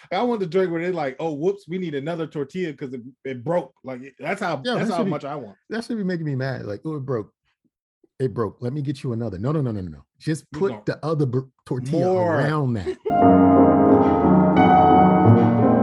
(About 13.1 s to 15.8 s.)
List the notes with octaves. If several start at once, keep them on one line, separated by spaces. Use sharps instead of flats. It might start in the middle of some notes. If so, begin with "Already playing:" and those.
Already playing: F#2 D#3 G#3 C4 F5
F#2
D#3 G#3 C4
F2
D#3 F#3
F2 F#5
D#3 F#3
A#2
G#3 C4